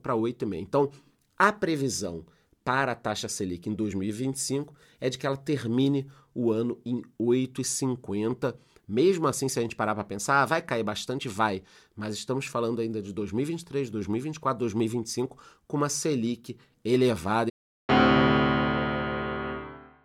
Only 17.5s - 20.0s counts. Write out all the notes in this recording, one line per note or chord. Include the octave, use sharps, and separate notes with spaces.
D2 A2 C3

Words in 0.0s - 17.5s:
para 8,5. Então, a previsão para a taxa Selic em 2025 é de que ela termine o ano em 8,50 mesmo assim, se a gente parar para pensar, ah, vai cair bastante, vai. Mas estamos falando ainda de 2023, 2024, 2025 com uma Selic elevada,